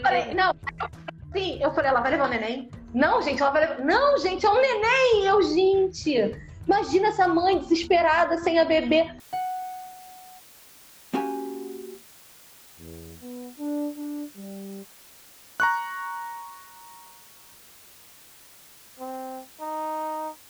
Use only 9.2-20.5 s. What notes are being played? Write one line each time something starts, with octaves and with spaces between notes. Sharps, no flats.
F#5
A#3 C#4 F#4 G4 G#5
E2
B3
D4
D4
G3
A#5 C#6 F#6
C4
D#4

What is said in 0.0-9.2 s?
Eu falei, Neném. não, sim, eu falei, ela vai levar o neném? Não, gente, ela vai levar. Não, gente, é um neném! Eu, gente, imagina essa mãe desesperada sem a bebê.